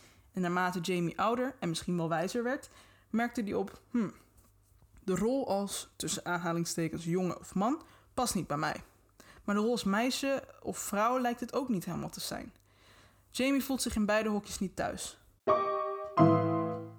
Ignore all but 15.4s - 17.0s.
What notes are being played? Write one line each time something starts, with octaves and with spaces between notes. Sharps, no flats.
G4 D#5 C#6 D6
A2 E3 E5 F5 C6 D#6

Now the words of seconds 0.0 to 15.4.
En naarmate Jamie ouder en misschien wel wijzer werd, merkte hij op: hmm, de rol als tussen aanhalingstekens jongen of man past niet bij mij. Maar de rol als meisje of vrouw lijkt het ook niet helemaal te zijn. Jamie voelt zich in beide hokjes niet thuis.